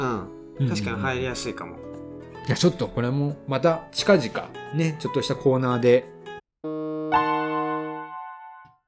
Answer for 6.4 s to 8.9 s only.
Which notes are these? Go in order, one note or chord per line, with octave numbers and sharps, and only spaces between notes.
D#3
F#5 A5 C6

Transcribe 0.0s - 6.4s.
うん。確かに入りやすいかも、いや、ちょっとこれもまた近々ね、ちょっとしたコーナーで